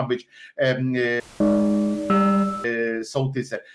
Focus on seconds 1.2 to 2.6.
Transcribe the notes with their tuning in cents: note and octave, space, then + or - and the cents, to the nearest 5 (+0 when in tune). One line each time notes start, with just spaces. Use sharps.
G#3 +0 D#4 +0 D5 -25
G3 +20 E6 +0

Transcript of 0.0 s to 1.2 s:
być e,